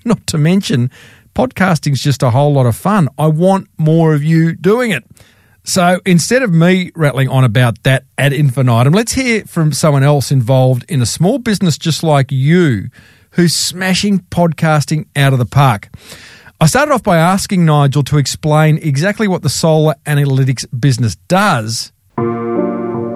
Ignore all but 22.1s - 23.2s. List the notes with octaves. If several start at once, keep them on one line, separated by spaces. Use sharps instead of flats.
A#2
F#3 D4
A#2